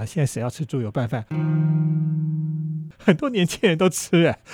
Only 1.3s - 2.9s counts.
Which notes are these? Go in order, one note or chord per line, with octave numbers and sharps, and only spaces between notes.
D#3 F3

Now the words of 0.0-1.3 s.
现在谁要吃猪油拌饭？